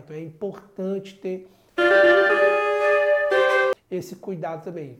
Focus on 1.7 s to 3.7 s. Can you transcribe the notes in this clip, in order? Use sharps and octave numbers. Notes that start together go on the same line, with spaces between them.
F4 D5
G4
F4
G4
G#4
D5
G4 C5
C5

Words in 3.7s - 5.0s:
esse cuidado também.